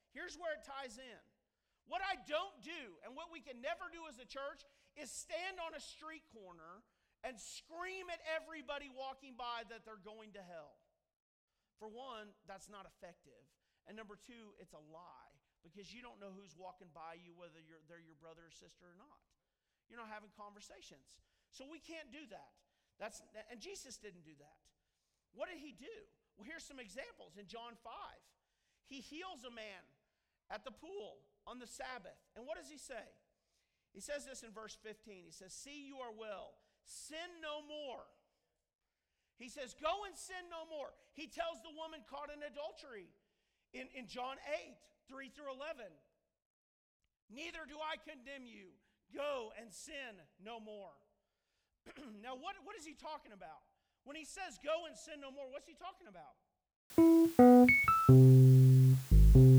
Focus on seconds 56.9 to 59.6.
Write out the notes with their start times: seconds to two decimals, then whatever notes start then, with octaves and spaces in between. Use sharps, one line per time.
56.98 E4
57.39 B3
57.69 C#7
57.88 E6
58.09 C3
59.12 G#1
59.35 C3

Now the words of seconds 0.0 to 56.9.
Here's where it ties in. What I don't do, and what we can never do as a church, is stand on a street corner and scream at everybody walking by that they're going to hell. For one, that's not effective. And number two, it's a lie because you don't know who's walking by you, whether they're your brother or sister or not. You're not having conversations. So we can't do that. That's, and Jesus didn't do that. What did he do? Well, here's some examples in John 5. He heals a man at the pool on the Sabbath. And what does he say? He says this in verse 15. He says, See, you are well. Sin no more. He says, Go and sin no more. He tells the woman caught in adultery in, in John 8. 3 through 11. Neither do I condemn you. Go and sin no more. now, what, what is he talking about? When he says go and sin no more, what's he talking about?